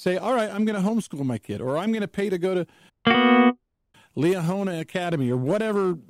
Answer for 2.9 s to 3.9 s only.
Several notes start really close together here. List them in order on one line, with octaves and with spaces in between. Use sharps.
A#3 F#4 B3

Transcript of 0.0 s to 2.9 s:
say, "All right, I'm going to homeschool my kid, or I'm going to pay to go to